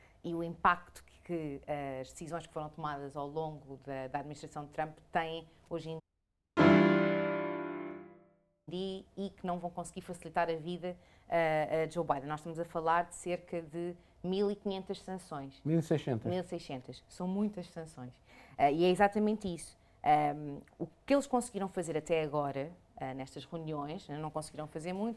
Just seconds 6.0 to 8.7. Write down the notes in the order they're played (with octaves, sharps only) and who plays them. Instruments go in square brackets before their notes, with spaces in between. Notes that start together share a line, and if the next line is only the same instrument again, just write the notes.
[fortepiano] G2 E3 D4 E4 F4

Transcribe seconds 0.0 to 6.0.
e o impacto que, que as decisões que foram tomadas ao longo da, da, administração de Trump têm hoje em